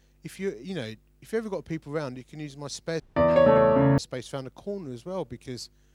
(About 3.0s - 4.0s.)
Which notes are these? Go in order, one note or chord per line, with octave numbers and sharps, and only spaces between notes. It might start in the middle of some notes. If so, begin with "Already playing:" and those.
E2 D5
C#5
A3
C#5
C#3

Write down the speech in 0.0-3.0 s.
if you, you know, if you ever got people around, you can use my spare